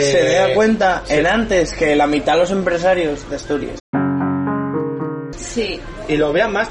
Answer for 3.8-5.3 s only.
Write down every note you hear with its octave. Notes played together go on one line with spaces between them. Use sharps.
F#2 C#3
F#2
G#3
D#3
D#3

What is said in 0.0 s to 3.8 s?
Se da cuenta en antes que la mitad de los empresarios de Asturias.